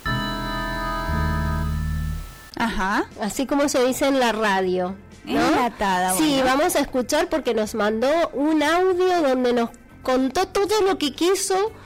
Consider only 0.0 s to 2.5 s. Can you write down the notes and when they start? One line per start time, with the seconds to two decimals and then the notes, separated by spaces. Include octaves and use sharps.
0.06 E1 C3 D#4 E4 G#4 E6 A6
1.08 D#2 A3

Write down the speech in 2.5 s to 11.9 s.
Ajá. Así como se dice en la radio. Enlatada. Sí, vamos a escuchar porque nos mandó un audio donde nos contó todo lo que quiso